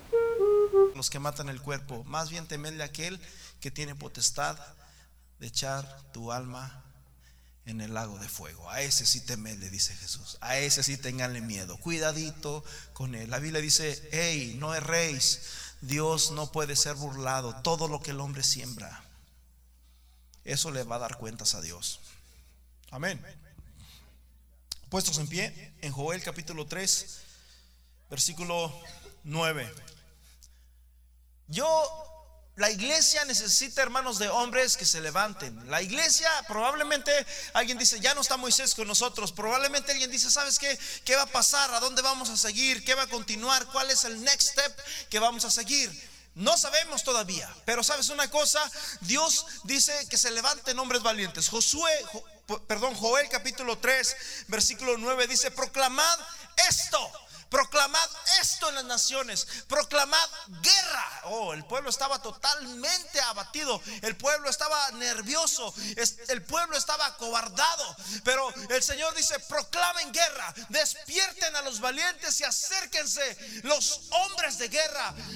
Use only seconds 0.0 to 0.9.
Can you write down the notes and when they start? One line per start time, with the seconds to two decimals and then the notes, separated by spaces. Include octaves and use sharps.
0.12 A#4
0.39 G4
0.43 G#4
0.72 G4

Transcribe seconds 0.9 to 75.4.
los que matan el cuerpo, más bien temerle a aquel que tiene potestad de echar tu alma en el lago de fuego. A ese sí temele, dice Jesús. A ese sí tenganle miedo. Cuidadito con él. La Biblia dice, hey, no erréis. Dios no puede ser burlado. Todo lo que el hombre siembra, eso le va a dar cuentas a Dios. Amén. Puestos en pie, en Joel capítulo 3, versículo 9. Yo la iglesia necesita, hermanos, de hombres que se levanten. La iglesia, probablemente alguien dice, ya no está Moisés con nosotros. Probablemente alguien dice, ¿sabes qué? ¿Qué va a pasar? ¿A dónde vamos a seguir? ¿Qué va a continuar? ¿Cuál es el next step que vamos a seguir? No sabemos todavía, pero sabes una cosa, Dios dice que se levanten hombres valientes. Josué, perdón, Joel capítulo 3, versículo 9 dice, proclamad esto proclamad esto en las naciones, proclamad guerra. Oh, el pueblo estaba totalmente abatido, el pueblo estaba nervioso, el pueblo estaba acobardado, pero el Señor dice, proclamen guerra, despierten a los valientes y acérquense los hombres de guerra.